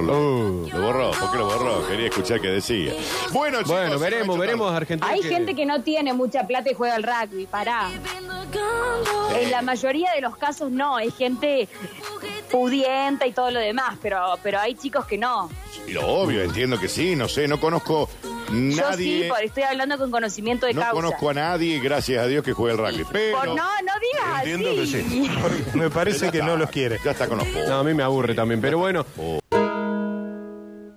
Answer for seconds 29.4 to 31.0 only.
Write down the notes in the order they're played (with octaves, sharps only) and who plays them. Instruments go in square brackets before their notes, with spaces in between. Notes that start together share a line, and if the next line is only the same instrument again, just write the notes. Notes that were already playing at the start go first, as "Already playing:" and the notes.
[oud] G#3 E4 A#4